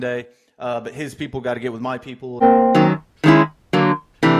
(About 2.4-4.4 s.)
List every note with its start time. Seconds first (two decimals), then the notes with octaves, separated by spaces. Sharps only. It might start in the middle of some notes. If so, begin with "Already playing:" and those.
Already playing: A#3 C4
2.75 F#2 D#3 F#3
3.24 D#3 G#3 C#4 E4
3.73 D3 F#3 A#3
4.23 C3 E3 A3 D4